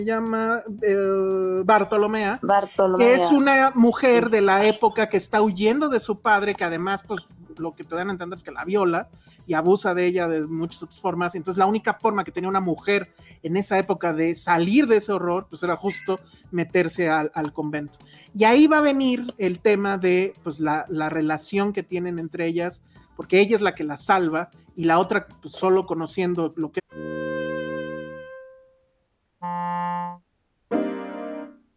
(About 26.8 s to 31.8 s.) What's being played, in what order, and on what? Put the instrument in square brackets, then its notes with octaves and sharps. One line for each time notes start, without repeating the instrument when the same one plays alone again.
[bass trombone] D#2 [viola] C5
[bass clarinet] F3
[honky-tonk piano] G3 A#3 C4 D4 D#4